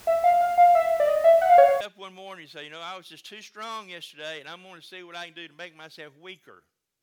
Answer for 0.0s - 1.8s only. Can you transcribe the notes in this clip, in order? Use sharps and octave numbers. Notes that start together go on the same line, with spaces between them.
E5
F5
F5
F5
E5
D5
D#5
E5
F#5
F5
C#5